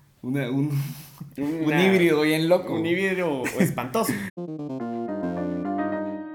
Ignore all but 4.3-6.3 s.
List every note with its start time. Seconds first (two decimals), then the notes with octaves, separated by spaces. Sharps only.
4.37 F3
4.48 D#3
4.59 D3
4.69 C3
4.80 A#2 F4 F5
5.08 G2 D#4 D#5
5.22 F2 C4 C5
5.36 D4 D5
5.65 G2 F4 F5
5.78 D#4 D#5
5.92 D#4 D#5